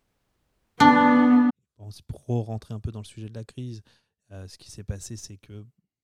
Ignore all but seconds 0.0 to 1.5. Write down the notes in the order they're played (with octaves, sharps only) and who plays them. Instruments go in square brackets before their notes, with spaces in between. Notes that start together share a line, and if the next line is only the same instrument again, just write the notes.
[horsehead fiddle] B3 [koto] D4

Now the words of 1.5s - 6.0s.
bon, pour rentrer un peu dans le sujet de la crise, euh, ce qui s'est passé, c'est que